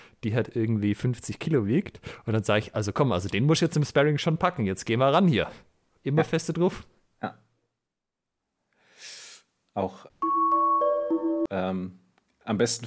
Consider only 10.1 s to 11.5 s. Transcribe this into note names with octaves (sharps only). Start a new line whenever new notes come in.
E4 C#6
D5 C#6
B4 D5
E4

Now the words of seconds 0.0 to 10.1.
die halt irgendwie 50 Kilo wiegt. Und dann sage ich, also komm, also den muss ich jetzt im Sparring schon packen, jetzt geh mal ran hier. Immer ja. feste drauf. Ja. Auch